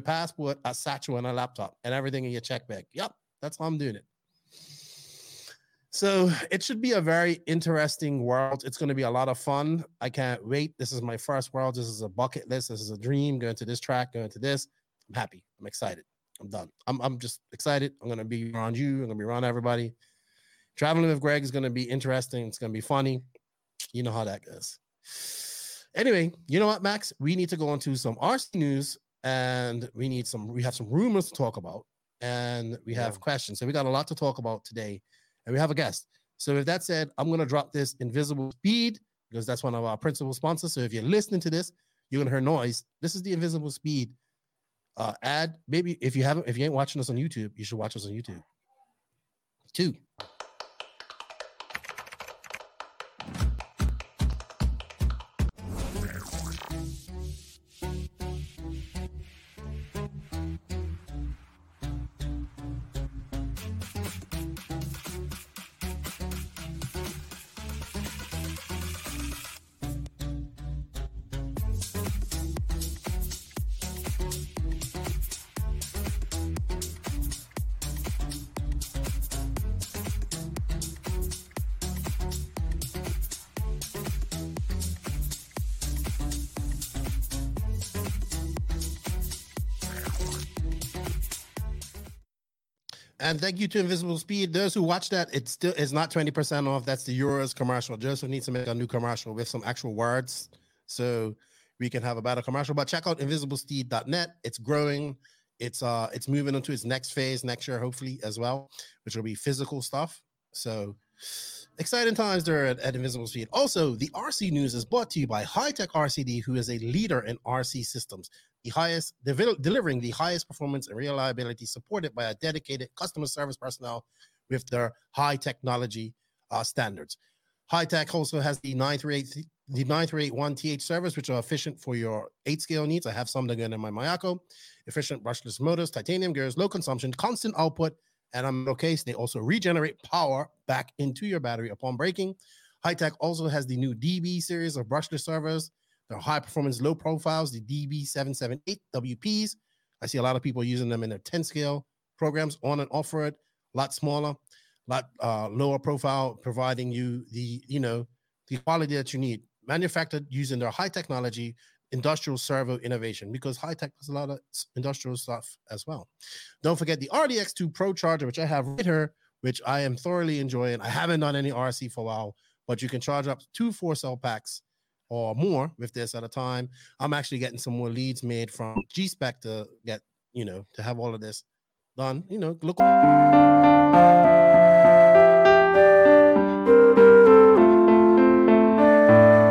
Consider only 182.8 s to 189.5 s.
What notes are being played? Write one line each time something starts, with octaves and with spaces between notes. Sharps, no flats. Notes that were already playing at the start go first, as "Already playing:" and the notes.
Already playing: G3 C4 F5
D3
D4
D4
F3 F5
F3 E5
F3
F3
G4
G4
G4 D5
D4
G3
C4 A#4
G3 A#4
C4 A4
A3 F4
A3
C4
A3
D4 D5
A2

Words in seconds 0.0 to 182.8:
passport, a satchel, and a laptop, and everything in your check bag. Yep, that's how I'm doing it. So it should be a very interesting world. It's going to be a lot of fun. I can't wait. This is my first world. This is a bucket list. This is a dream. Going to this track, going to this. I'm happy. I'm excited. I'm done. I'm, I'm just excited. I'm going to be around you. I'm going to be around everybody. Traveling with Greg is going to be interesting. It's going to be funny. You know how that goes. Anyway, you know what, Max? We need to go into some RC news and we need some, we have some rumors to talk about and we have yeah. questions. So we got a lot to talk about today and we have a guest. So with that said, I'm going to drop this invisible speed because that's one of our principal sponsors. So if you're listening to this, you're going to hear noise. This is the invisible speed uh, ad. Maybe if you haven't, if you ain't watching us on YouTube, you should watch us on YouTube. Two. Thank you to Invisible Speed. Those who watch that, it's still it's not 20% off. That's the Euros commercial. Joseph needs to make a new commercial with some actual words so we can have a better commercial. But check out invisiblespeed.net. It's growing. It's uh it's moving into its next phase next year, hopefully, as well, which will be physical stuff. So exciting times there at, at Invisible Speed. Also, the RC news is brought to you by Hitec RCD, who is a leader in RC systems the highest, delivering the highest performance and reliability, supported by a dedicated customer service personnel with their high technology uh, standards. Hitec also has the 938 the 9381TH service, which are efficient for your eight scale needs. I have some that go in my Mayako. Efficient brushless motors, titanium gears, low consumption, constant output, and on no case, they also regenerate power back into your battery upon braking. Hitec also has the new DB series of brushless servos high performance, low profiles, the DB778 WPs. I see a lot of people using them in their 10 scale programs on and off road, a lot smaller, a lot uh, lower profile, providing you the, you know, the quality that you need. Manufactured using their high technology, industrial servo innovation because Hitec does a lot of industrial stuff as well. Don't forget the RDX2 Pro charger, which I have right here, which I am thoroughly enjoying. I haven't done any RC for a while, but you can charge up two four cell packs or more with this at a time. I'm actually getting some more leads made from G Spec to get, you know, to have all of this done, you know, look